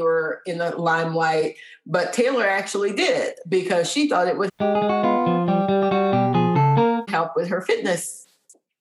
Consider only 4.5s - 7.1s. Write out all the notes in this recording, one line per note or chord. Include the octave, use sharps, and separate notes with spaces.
G#3 G4
G#4
G#3
F#4
B3 F4
F3
G3 G4
G3
G4
G3 F#4
B2 G4
F3 G#4
C#3 A4
A#3 A#4